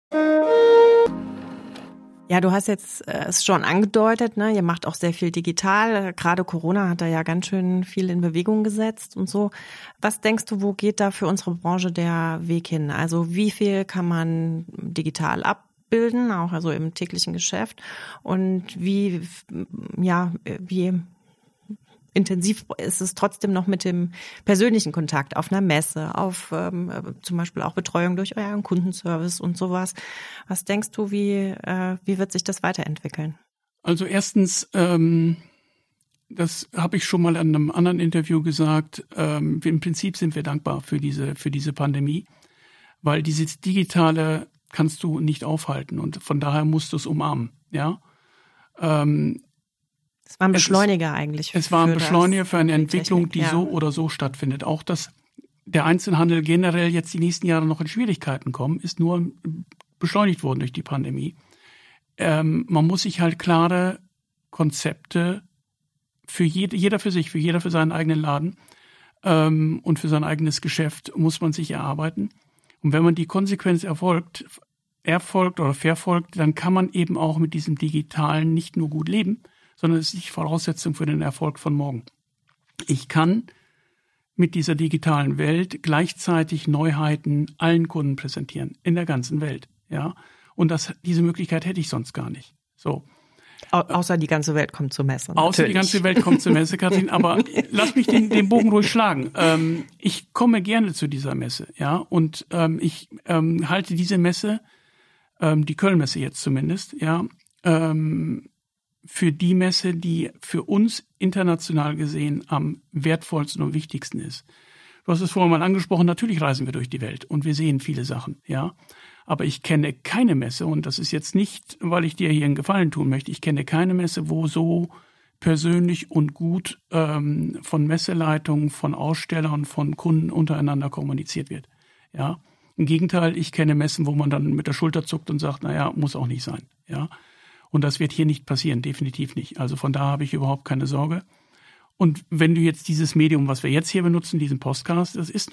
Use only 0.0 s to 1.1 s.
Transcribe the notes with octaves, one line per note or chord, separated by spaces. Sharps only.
D#4
A#4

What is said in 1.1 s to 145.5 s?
Ja, du hast jetzt äh, es schon angedeutet, ne? Ihr macht auch sehr viel digital. Gerade Corona hat da ja ganz schön viel in Bewegung gesetzt und so. Was denkst du, wo geht da für unsere Branche der Weg hin? Also wie viel kann man digital abbilden, auch also im täglichen Geschäft? Und wie, ja, wie intensiv ist es trotzdem noch mit dem persönlichen Kontakt auf einer Messe, auf ähm, zum Beispiel auch Betreuung durch euren Kundenservice und sowas. Was denkst du, wie, äh, wie wird sich das weiterentwickeln? Also erstens, ähm, das habe ich schon mal in einem anderen Interview gesagt, ähm, im Prinzip sind wir dankbar für diese, für diese Pandemie, weil dieses Digitale kannst du nicht aufhalten und von daher musst du es umarmen, ja. Ähm, es war ein Beschleuniger es eigentlich. Es war ein Beschleuniger für eine Entwicklung, Technik, die ja. so oder so stattfindet. Auch dass der Einzelhandel generell jetzt die nächsten Jahre noch in Schwierigkeiten kommen, ist nur beschleunigt worden durch die Pandemie. ähm, man muss sich halt klare Konzepte für jede, jeder für sich, für jeder für seinen eigenen Laden ähm, und für sein eigenes Geschäft muss man sich erarbeiten. Und wenn man die Konsequenz erfolgt, erfolgt oder verfolgt, dann kann man eben auch mit diesem Digitalen nicht nur gut leben, sondern es ist die Voraussetzung für den Erfolg von morgen. Ich kann mit dieser digitalen Welt gleichzeitig Neuheiten allen Kunden präsentieren in der ganzen Welt, ja. Und das, diese Möglichkeit hätte ich sonst gar nicht. So. Au außer die ganze Welt kommt zur Messe. Natürlich. Außer die ganze Welt kommt zur Messe, Kathrin. Aber lass mich den, den Bogen ruhig schlagen. Ähm, ich komme gerne zu dieser Messe, ja, und ähm, ich ähm, halte diese Messe, ähm, die Kölnmesse jetzt zumindest, ja, ähm, für die Messe, die für uns international gesehen am wertvollsten und wichtigsten ist. Du hast es vorhin mal angesprochen, natürlich reisen wir durch die Welt und wir sehen viele Sachen, ja. Aber ich kenne keine Messe, und das ist jetzt nicht, weil ich dir hier einen Gefallen tun möchte, ich kenne keine Messe, wo so persönlich und gut ähm, von Messeleitungen, von Ausstellern, von Kunden untereinander kommuniziert wird. Ja. Im Gegenteil, ich kenne Messen, wo man dann mit der Schulter zuckt und sagt, naja, muss auch nicht sein. Ja. Und das wird hier nicht passieren, definitiv nicht. Also von da habe ich überhaupt keine Sorge. Und wenn du jetzt dieses Medium, was wir jetzt hier benutzen, diesen Podcast, das ist